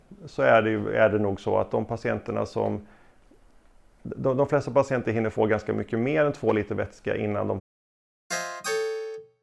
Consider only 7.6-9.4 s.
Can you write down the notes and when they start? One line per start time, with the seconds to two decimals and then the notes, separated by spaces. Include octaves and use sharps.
8.31 F4 C5 D#5 E5 G#5
8.65 A4 C#5 G5 D#6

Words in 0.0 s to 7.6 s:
så är det, är det nog så att de patienterna som de, de flesta patienter hinner få ganska mycket mer än två liter vätska innan de